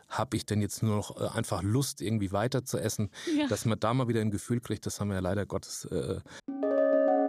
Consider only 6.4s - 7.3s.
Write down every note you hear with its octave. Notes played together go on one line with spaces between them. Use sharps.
C#4
G#4 D#5
C#5
G#4 D#5
C#4 D#5
C#4 F#5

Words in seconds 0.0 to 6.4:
Habe ich denn jetzt nur noch äh, einfach Lust, irgendwie weiter zu essen? Ja. Dass man da mal wieder ein Gefühl kriegt, das haben wir ja leider Gottes äh,